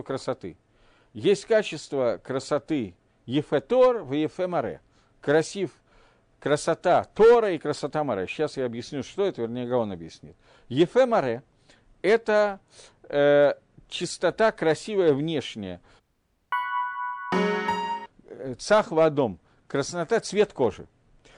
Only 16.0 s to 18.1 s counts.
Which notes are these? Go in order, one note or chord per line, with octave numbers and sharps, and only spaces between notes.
B5 C#6 F#6
F#3 G#3
A#5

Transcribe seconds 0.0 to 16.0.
красоты. Есть качество красоты Ефетор в Ефемаре. Красив красота Тора и красота Маре. Сейчас я объясню, что это, вернее, Гаон объяснит. Ефе Маре– это э, чистота красивая внешняя,